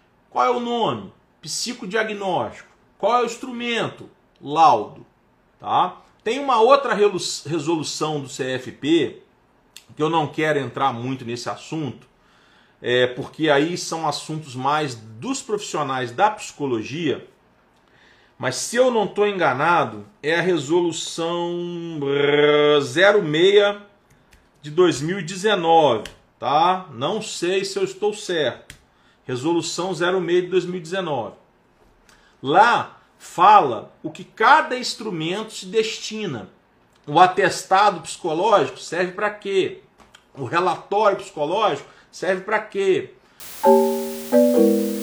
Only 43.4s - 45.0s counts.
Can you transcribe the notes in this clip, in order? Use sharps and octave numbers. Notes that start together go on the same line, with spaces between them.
A#3 G4 C#5 G#5 A5
B3 B4 D5
G#3 E4 A#4 B4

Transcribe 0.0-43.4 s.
Qual é o nome? Psicodiagnóstico. Qual é o instrumento? Laudo. Tá? Tem uma outra resolução do CFP, que eu não quero entrar muito nesse assunto, é, porque aí são assuntos mais dos profissionais da psicologia, mas se eu não estou enganado, é a resolução 06 de 2019, tá? Não sei se eu estou certo. Resolução 06 de 2019. Lá fala o que cada instrumento se destina. O atestado psicológico serve para quê? O relatório psicológico serve para quê?